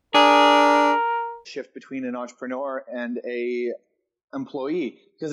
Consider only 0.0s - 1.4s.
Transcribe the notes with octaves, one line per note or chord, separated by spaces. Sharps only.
D4 G#4 A#4